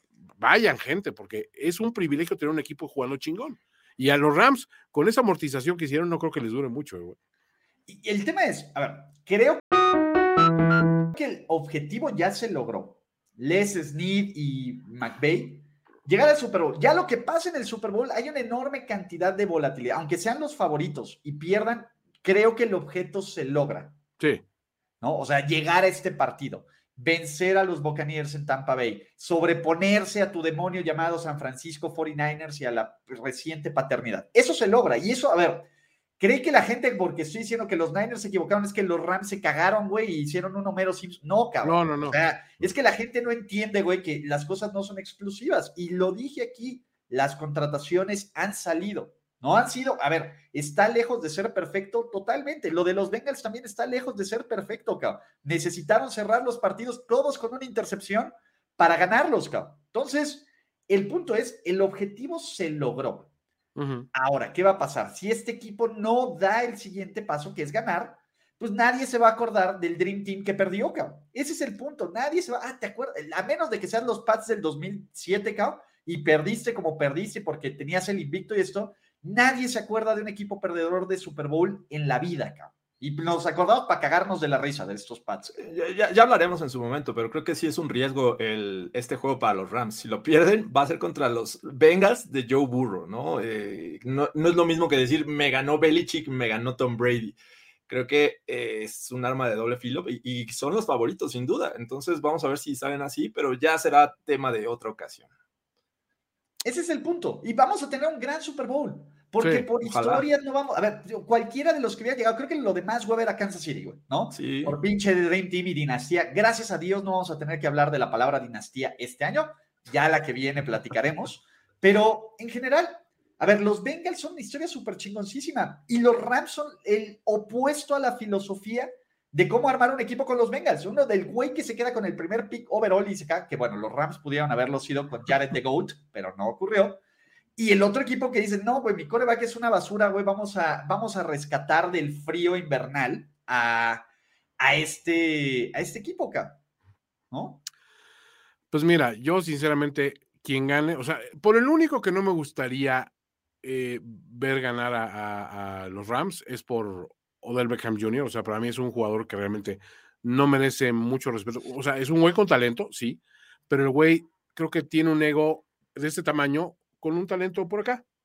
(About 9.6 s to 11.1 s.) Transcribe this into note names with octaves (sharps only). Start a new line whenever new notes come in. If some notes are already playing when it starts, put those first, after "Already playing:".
F#4 D#6
D#4
F#4
E3 E6
E3
F6
E3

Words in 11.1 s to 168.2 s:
que el objetivo ya se logró. Les Snead y McVeigh llegar al Super Bowl. Ya lo que pasa en el Super Bowl, hay una enorme cantidad de volatilidad. Aunque sean los favoritos y pierdan, creo que el objeto se logra. Sí. ¿No? O sea, llegar a este partido vencer a los Buccaneers en Tampa Bay, sobreponerse a tu demonio llamado San Francisco 49ers y a la reciente paternidad. Eso se logra. Y eso, a ver, cree que la gente, porque estoy diciendo que los Niners se equivocaron, es que los Rams se cagaron, güey, y hicieron un Homero Simpson. No, cabrón. No, no, no. O sea, es que la gente no entiende, güey, que las cosas no son exclusivas. Y lo dije aquí, las contrataciones han salido. No han sido, a ver, está lejos de ser perfecto totalmente. Lo de los Bengals también está lejos de ser perfecto, cabrón. Necesitaron cerrar los partidos todos con una intercepción para ganarlos, cabrón. Entonces, el punto es, el objetivo se logró. Ahora, ¿qué va a pasar? Si este equipo no da el siguiente paso, que es ganar, pues nadie se va a acordar del Dream Team que perdió, cabrón. Ese es el punto. Nadie se va, ah, ¿te acuerdas? A menos de que sean los Pats del 2007, cabrón, y perdiste como perdiste porque tenías el invicto y esto, Nadie se acuerda de un equipo perdedor de Super Bowl en la vida, cabrón. Y nos acordamos para cagarnos de la risa de estos Pats. Ya, ya, hablaremos en su momento, pero creo que sí es un riesgo este juego para los Rams. Si lo pierden, va a ser contra los Bengals de Joe Burrow, ¿no? Eh, no, es lo mismo que decir me ganó Belichick, me ganó Tom Brady. Creo que eh, es un arma de doble filo y, y son los favoritos, sin duda. Entonces vamos a ver si salen así, pero ya será tema de otra ocasión. Ese es el punto. Y vamos a tener un gran Super Bowl. Porque por historia no vamos. A ver, cualquiera de los que había llegado, creo que lo de más huevo era Kansas City, güey, ¿no? Sí. Por pinche Dream Team y dinastía. Gracias a Dios no vamos a tener que hablar de la palabra dinastía este año. Ya la que viene platicaremos. Pero en general, a ver, los Bengals son una historia súper chingoncísima y los Rams son el opuesto a la filosofía de cómo armar un equipo con los Bengals. Uno del güey que se queda con el primer pick overall y se cae, que bueno, los Rams pudieron haberlo sido con Jared the Goat, pero no ocurrió. Y el otro equipo que dice, no, güey, mi coreback es una basura, güey, vamos a, vamos a rescatar del frío invernal a, a, este, a este equipo, acá, ¿no? Pues mira, yo sinceramente, quien gane, o sea, por el único que no me gustaría eh, ver ganar a, los Rams es por Odell Beckham Jr., o sea, para mí es un jugador que realmente no merece mucho respeto, o sea, es un güey con talento, sí, pero el güey creo que tiene un ego de este tamaño con un talento por acá.